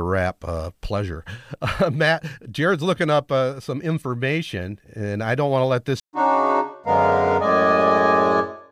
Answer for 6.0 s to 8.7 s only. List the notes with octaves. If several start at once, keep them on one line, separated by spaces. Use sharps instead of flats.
C#3 D4 D#4 F#4
F#2 D3 G#3 B3 A#4 F5
F#2 A2 G#3 D5 D#5 G#5